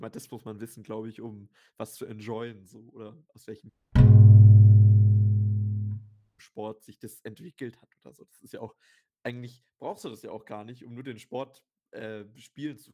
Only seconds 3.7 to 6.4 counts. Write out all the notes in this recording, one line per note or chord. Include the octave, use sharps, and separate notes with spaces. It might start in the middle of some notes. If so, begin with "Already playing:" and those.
G#2 B2